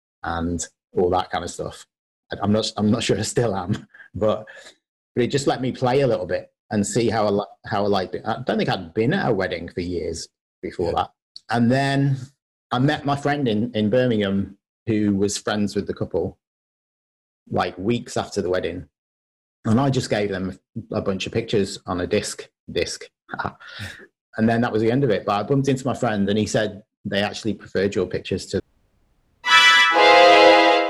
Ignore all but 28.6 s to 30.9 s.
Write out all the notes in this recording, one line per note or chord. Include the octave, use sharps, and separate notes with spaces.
B5 D6 E6 F#6 G#6 A6
E4 G#4 B4 C5 D#5 F5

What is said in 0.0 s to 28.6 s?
and all that kind of stuff. I'm not I'm not sure I still am, but but it just let me play a little bit and hmm. see how I, how I liked it. I don't think I'd been at a wedding for years before that. And then I met my friend in, in Birmingham who was friends with the couple like weeks after the wedding. And I just gave them a bunch of pictures on a disc, disc. and then that was the end of it. But I bumped into my friend and he said they actually preferred your pictures to